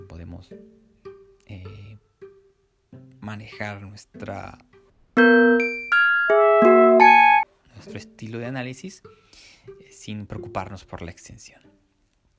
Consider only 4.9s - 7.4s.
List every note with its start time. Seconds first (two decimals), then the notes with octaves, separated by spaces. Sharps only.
5.17 B3 A#4 G6
5.60 D7
5.92 F6 G#6
6.30 G#4 E5
6.62 A#3 F#4
7.00 G#5 A5 C#7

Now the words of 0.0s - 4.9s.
Podemos eh, manejar nuestra,